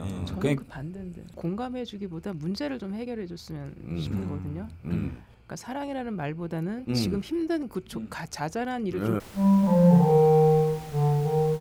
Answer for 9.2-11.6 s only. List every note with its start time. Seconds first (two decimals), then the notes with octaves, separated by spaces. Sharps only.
9.36 G3
9.63 G3
9.67 F3
9.91 D3
9.98 D#3
10.90 D3
11.21 D#3